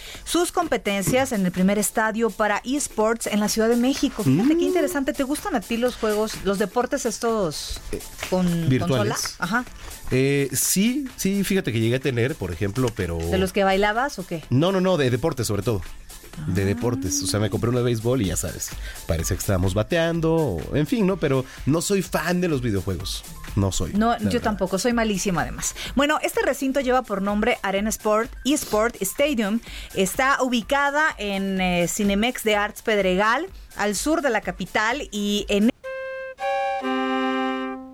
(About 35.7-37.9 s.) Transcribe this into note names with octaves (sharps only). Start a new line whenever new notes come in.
C5
C#5 G5
C4 G4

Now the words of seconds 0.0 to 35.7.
sus competencias en el primer estadio para esports en la Ciudad de México. Fíjate Mm. qué interesante. ¿Te gustan a ti los juegos, los deportes estos con consola? virtuales. Ajá. Eh, sí, sí, fíjate que llegué a tener, por ejemplo, pero... ¿De los que bailabas o qué? No, no, no, de deportes sobre todo. De Ah. deportes. O sea, me compré uno de béisbol y ya sabes, parece que estábamos bateando, o- en fin, ¿no? Pero no soy fan de los videojuegos. No soy. No, yo tampoco, soy malísima además. Bueno, este recinto lleva por nombre Arena Sport eSport Stadium. Está ubicada en eh, Cinemex de Arts Pedregal, al sur de la capital, y en